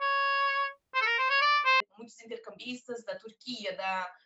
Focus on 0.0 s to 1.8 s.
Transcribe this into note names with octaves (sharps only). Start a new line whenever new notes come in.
C#5
C5
A4
A#4
C5
C#5
D5
C5